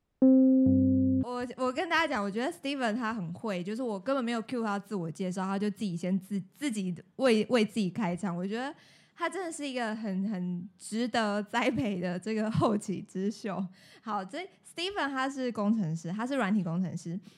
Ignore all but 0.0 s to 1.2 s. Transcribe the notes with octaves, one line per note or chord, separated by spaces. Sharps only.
C4
G2